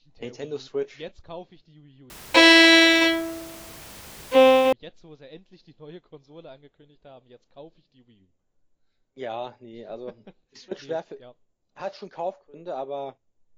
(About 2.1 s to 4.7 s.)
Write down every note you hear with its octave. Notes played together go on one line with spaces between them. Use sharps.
E4
C4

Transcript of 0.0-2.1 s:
Der Nintendo Wii. Switch. Jetzt kaufe ich die Wii U.